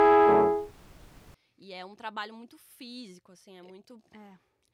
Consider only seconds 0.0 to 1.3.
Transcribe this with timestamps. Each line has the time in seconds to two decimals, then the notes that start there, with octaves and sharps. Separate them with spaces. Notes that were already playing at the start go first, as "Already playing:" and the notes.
Already playing: E4 G#4
0.26 F#2 D3 A3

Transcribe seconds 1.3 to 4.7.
E é um trabalho muito físico, assim, é muito. É.